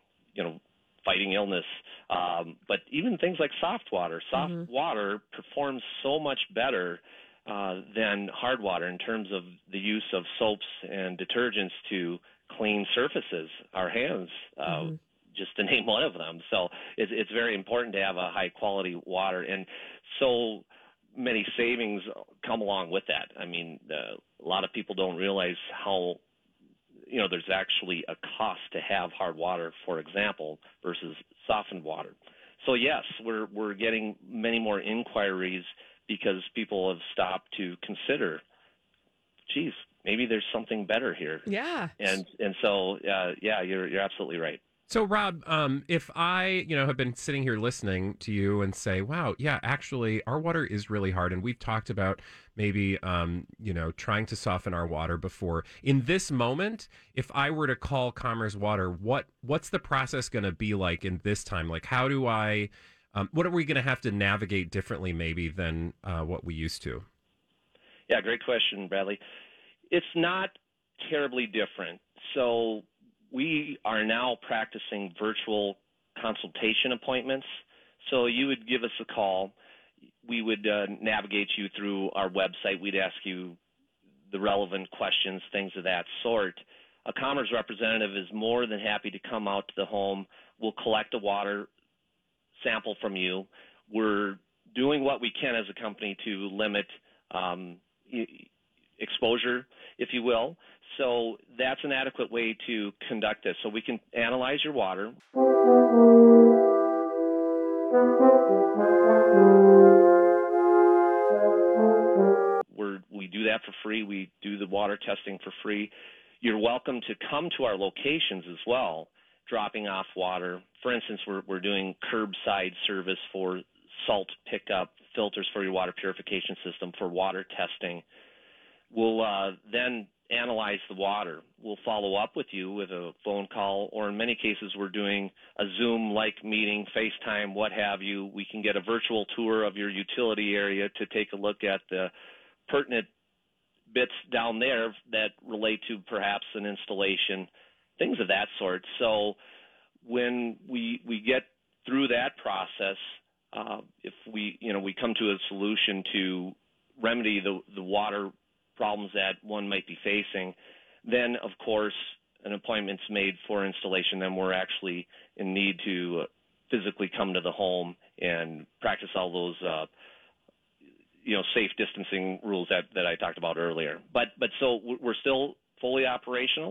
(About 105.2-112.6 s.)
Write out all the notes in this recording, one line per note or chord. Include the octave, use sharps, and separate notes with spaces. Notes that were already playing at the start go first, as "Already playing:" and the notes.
C4 E4 G4 B4 E5
B3
A#3
E4 G4 B4 E5
E4 G4 B4 E5
B3 E4 G4 B4 E5
C4
G3
G#3 F4 G#4 C5 F5
A3
G3
F4 G#4 C5 F5
F4 G#4 C5 F5
G#3 F4 G#4 C5 F5
A3
G3 G4 A#4 C#5